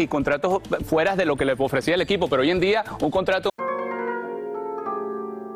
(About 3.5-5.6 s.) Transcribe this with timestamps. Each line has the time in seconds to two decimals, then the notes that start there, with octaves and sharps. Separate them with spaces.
3.58 A#2 F#3 C5
3.68 C#5
3.79 C5
3.91 A#4
3.99 B4
4.07 A#4
4.22 C#3 F3
4.54 A4
4.78 G#4
4.85 A2 F#3 G4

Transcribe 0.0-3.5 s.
y contratos fuera de lo que le ofrecía el equipo. Pero hoy en día, un contrato